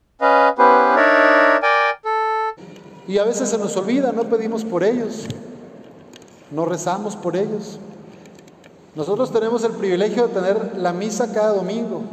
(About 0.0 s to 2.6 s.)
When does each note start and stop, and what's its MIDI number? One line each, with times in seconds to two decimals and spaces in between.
0.21 0.49 61
0.21 0.49 71
0.21 0.49 75
0.21 0.49 77
0.58 0.95 59
0.58 0.95 61
0.58 0.95 64
0.58 0.95 67
0.58 0.95 71
0.58 0.95 72
0.96 1.57 62
0.96 1.57 63
0.96 1.57 70
0.96 1.57 73
0.96 1.57 74
0.96 1.57 76
1.62 1.90 70
1.62 1.90 74
1.62 1.90 79
1.62 1.90 80
1.62 1.90 86
2.05 2.49 69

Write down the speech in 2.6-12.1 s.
Y a veces se nos olvida, no pedimos por ellos, no rezamos por ellos. Nosotros tenemos el privilegio de tener la misa cada domingo.